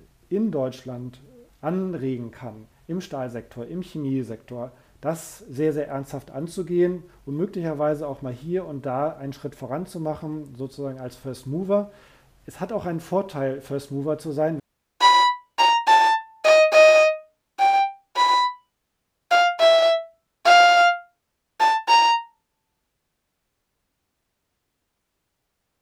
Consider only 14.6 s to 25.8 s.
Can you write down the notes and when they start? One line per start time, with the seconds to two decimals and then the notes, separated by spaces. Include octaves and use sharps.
15.01 B5
15.59 A#5
15.88 A5
16.45 D#5
16.73 D#5
17.59 G5
18.16 B5
19.31 F5
19.60 E5
20.46 F5
21.60 A5
21.88 A#5